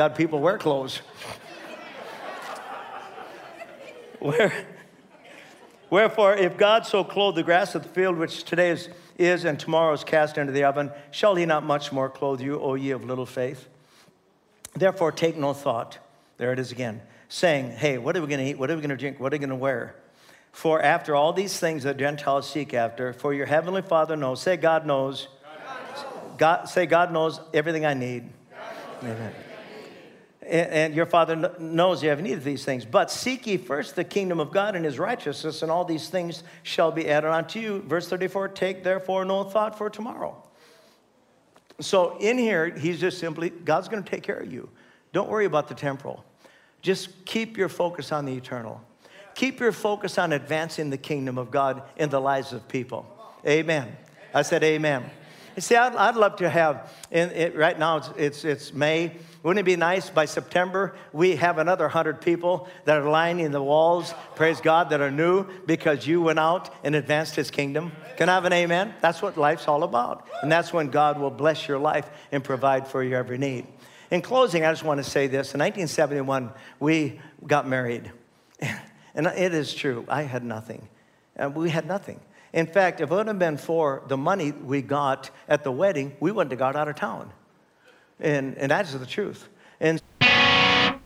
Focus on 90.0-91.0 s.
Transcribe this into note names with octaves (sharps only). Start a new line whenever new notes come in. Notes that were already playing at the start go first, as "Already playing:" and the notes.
B3 C#4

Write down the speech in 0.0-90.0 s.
God people wear clothes. Where, wherefore, if God so clothe the grass of the field, which today is is and tomorrow is cast into the oven, shall he not much more clothe you, O ye of little faith? Therefore, take no thought. There it is again, saying, Hey, what are we going to eat? What are we going to drink? What are we going to wear? For after all these things that Gentiles seek after, for your heavenly Father knows. Say, God knows. God, knows. God say, God knows everything I need. Amen and your Father knows you have need of these things. But seek ye first the kingdom of God and his righteousness, and all these things shall be added unto you. Verse 34 Take therefore no thought for tomorrow. So in here, he's just simply, God's going to take care of you. Don't worry about the temporal. Just keep your focus on the eternal. Keep your focus on advancing the kingdom of God in the lives of people. Amen. I said, Amen. You see, I'd, I'd love to have, in, it, right now it's, it's, it's May. Wouldn't it be nice by September we have another 100 people that are lining the walls, praise God, that are new because you went out and advanced his kingdom? Can I have an amen? That's what life's all about. And that's when God will bless your life and provide for your every need. In closing, I just want to say this. In 1971, we got married. And it is true, I had nothing. And we had nothing. In fact, if it would have been for the money we got at the wedding, we wouldn't have got out of town. And, and that's the truth. And